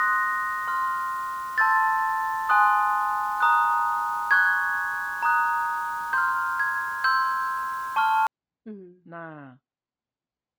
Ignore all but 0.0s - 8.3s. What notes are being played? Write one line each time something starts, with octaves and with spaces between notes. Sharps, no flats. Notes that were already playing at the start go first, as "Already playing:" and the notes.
Already playing: C6 D#6 F#6 A#6
C6 F6
A5 C6 E6 G6 A6
G#5 C6 D#6 F#6
A#5 D#6 F#6
C#6 F#6 G#6
A#5 D#6 F#6
C6 F6 G6
G#6
C6 E6 G6
A5 C#6 F6